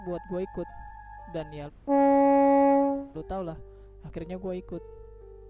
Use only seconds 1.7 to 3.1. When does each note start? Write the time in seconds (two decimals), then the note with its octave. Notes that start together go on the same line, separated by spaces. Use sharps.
1.90 C#4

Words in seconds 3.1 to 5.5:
lu tau lah akhirnya gue ikut.